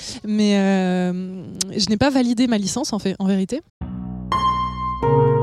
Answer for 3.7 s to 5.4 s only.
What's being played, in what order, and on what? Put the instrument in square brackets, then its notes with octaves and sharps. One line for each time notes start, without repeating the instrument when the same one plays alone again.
[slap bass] B1
[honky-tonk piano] C6
[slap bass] A#2 C4 [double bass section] C#3 [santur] A#4